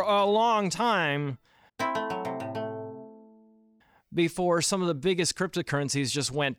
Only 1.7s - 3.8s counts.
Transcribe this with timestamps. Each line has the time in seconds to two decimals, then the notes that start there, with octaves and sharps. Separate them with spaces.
1.79 C4 E4
1.95 A3
2.10 F#3
2.25 C3
2.40 A2
2.55 A3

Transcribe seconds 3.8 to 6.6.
before some of the biggest cryptocurrencies just went